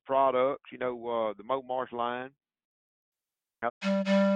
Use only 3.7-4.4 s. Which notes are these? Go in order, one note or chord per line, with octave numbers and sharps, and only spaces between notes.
G3
G3